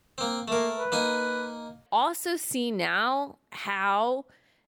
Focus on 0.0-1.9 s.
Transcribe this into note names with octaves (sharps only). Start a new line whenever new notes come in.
A#3 C4
A3 A#3 A#4
B4
A#3 D#4 G#5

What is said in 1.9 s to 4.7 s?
also see now how